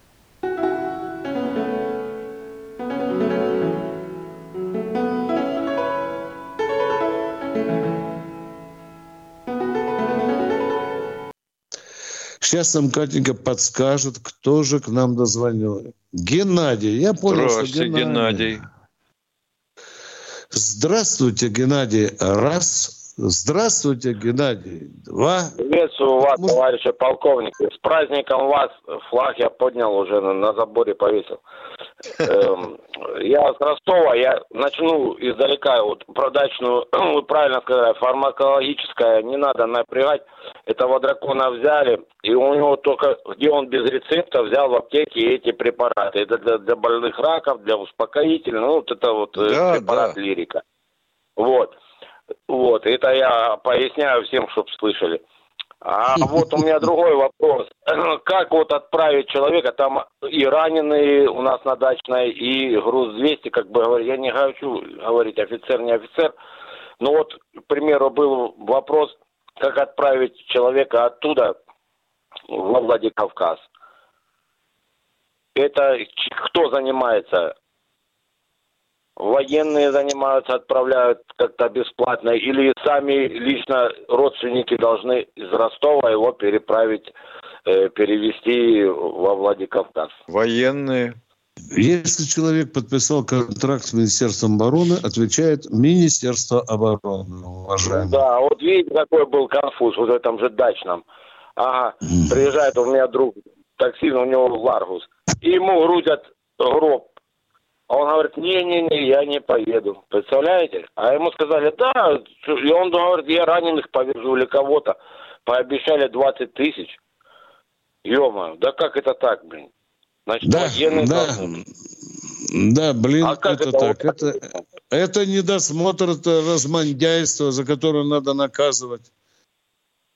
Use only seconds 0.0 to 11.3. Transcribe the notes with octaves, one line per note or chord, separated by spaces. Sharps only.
F#4
E4
F#4
C#4
B3
B3
A3
B3
C#4
B3
F#3
A3
C#4
F#3
F#3
E3
F#3
A3
B3
E4
C#4
E4
C#5
B4
A4
C#5
B4
A4
E4
C#4
A3
E3
E3
B3
F#4
A4
B4
A3
B3
B3
C#4
F#4
A4
B4
A4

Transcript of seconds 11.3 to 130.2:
Сейчас нам Катенька подскажет, кто же к нам дозвонил. Геннадий. Я понял, Здравствуйте, что Геннадий. Геннадий. Здравствуйте, Геннадий. Раз. Здравствуйте, Геннадий. Два. Приветствую вас, товарищи полковники. С праздником вас. Флаг я поднял уже, на, на заборе повесил. Эм, я с Ростова, я начну издалека. Вот про дачную, вы правильно сказали, фармакологическая, не надо напрягать. Этого дракона взяли, и у него только, где он без рецепта, взял в аптеке эти препараты. Это для, для больных раков, для успокоительных, ну, вот это вот э, да, препарат да. лирика. Вот. Вот, это я поясняю всем, чтобы слышали. А вот у меня другой вопрос. Как вот отправить человека, там и раненые у нас на дачной, и груз 200, как бы говорить, я не хочу говорить офицер, не офицер, но вот, к примеру, был вопрос, как отправить человека оттуда во Владикавказ. Это кто занимается? Военные занимаются, отправляют как-то бесплатно, или сами лично родственники должны из Ростова его переправить, э, перевести во Владикавказ. Военные. Если человек подписал контракт с Министерством обороны, отвечает Министерство обороны, уважаемый. Да, вот видите, какой был конфуз вот в этом же дачном. Ага, приезжает у меня друг, такси, у него Ларгус, и ему грузят гроб а он говорит, не-не-не, я не поеду. Представляете? А ему сказали, да. И он говорит, я раненых повезу или кого-то. пообещали 20 тысяч. ё да как это так, блин? Значит, да, да, да, блин, а это, это так. Это, это недосмотр, это размандяйство, за которое надо наказывать.